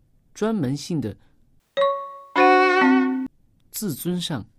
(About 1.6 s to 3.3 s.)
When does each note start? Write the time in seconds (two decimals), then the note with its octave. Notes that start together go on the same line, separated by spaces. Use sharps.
1.77 C#5 C#6
2.36 D4 F#4 C5 F#5
2.81 C4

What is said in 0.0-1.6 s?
专门性的